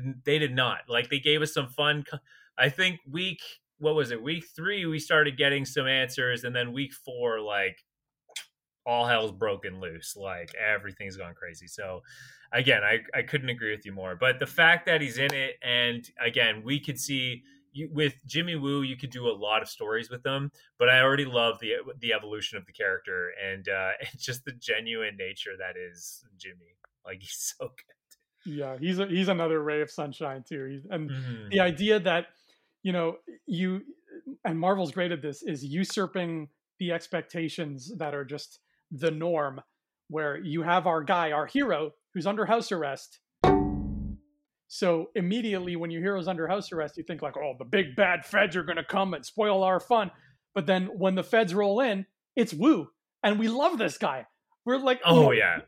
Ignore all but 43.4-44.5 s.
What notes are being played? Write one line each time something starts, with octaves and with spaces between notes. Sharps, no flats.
F#1 C#2 D3 D4 F#4 G4 F#5